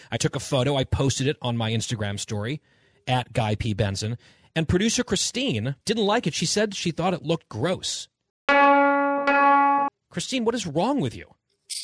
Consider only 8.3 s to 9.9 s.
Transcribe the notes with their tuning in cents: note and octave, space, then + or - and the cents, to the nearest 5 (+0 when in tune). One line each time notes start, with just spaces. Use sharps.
C#4 +25
C#4 +20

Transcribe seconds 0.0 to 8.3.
I took a photo. I posted it on my Instagram story at Guy P Benson. And producer Christine didn't like it. She said she thought it looked gross.